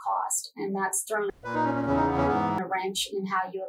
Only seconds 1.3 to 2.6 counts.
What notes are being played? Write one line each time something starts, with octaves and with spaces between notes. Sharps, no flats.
A#2 B4
D#4
C#4
C#4
E2 C#3 E3 C#4
D#4
B3
C#4
G#2 E3 B3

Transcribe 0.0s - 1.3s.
cost. And that's thrown